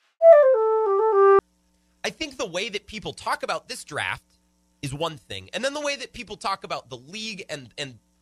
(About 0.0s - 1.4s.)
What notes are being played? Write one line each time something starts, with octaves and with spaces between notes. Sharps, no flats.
E5
D5
C5
A4
G4
A4
G4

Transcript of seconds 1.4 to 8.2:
I think the way that people talk about this draft is one thing. And then the way that people talk about the league and and